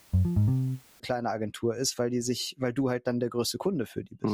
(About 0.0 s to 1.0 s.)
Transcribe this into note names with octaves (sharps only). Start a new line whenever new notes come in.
F#2
F3
G#2
C3